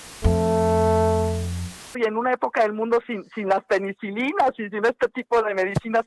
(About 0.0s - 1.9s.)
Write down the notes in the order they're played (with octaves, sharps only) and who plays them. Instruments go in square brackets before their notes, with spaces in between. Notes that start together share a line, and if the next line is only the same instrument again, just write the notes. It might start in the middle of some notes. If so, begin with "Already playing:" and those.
[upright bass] F2 [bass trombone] A3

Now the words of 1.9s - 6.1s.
y en una época del mundo sin, sin las penicilinas y sin este tipo de medicinas